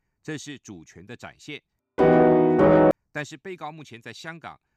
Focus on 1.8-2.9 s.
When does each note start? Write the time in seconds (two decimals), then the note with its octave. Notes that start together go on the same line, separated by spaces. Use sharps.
1.98 D#3 E3 B3 F#4 B4
2.58 E3 F#3 G#3 D#4 F#4 B4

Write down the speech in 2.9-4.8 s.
但是被告目前在香港，